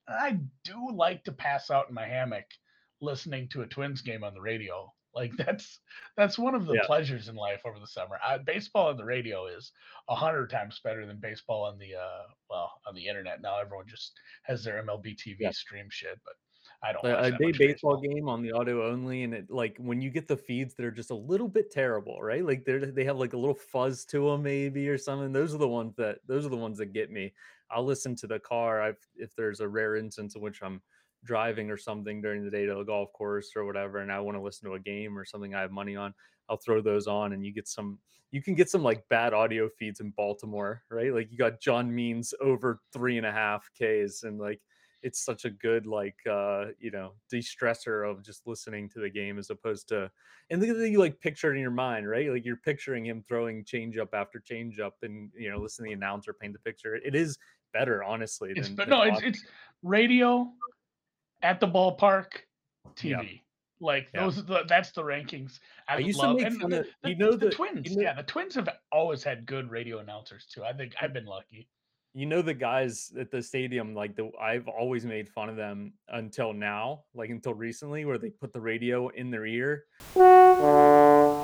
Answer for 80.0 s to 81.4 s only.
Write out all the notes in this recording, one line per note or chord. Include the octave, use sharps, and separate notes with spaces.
F#4
D3